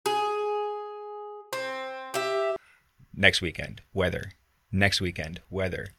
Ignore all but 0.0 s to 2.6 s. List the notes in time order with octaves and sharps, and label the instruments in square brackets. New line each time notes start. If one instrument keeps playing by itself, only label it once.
[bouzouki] G#4
C4
G4 E5